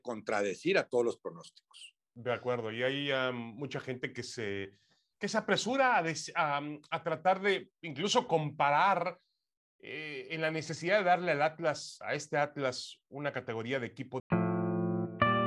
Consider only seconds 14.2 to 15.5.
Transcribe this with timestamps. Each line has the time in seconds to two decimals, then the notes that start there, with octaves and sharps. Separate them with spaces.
14.32 A2 F3
15.21 A#2 G3 D5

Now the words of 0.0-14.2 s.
contradecir a todos los pronósticos. De acuerdo, y hay mucha gente que se, que se apresura a, a, tratar de incluso comparar eh, en la necesidad de darle al Atlas, a este Atlas, una categoría de equipo